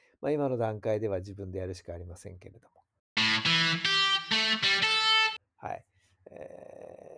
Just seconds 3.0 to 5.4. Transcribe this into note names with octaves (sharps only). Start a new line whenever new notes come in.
A2
E3
G4
A3
G3
A4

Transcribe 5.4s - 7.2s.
はい。えー、